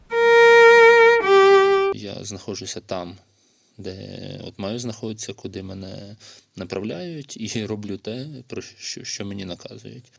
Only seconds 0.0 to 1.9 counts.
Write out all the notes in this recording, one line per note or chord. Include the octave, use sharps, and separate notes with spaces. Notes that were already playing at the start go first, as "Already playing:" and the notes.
A#4
G4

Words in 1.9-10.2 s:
я знаходжуся там, де от маю знаходитися, куди мене направляють, і роблю те, про що, що мені наказують.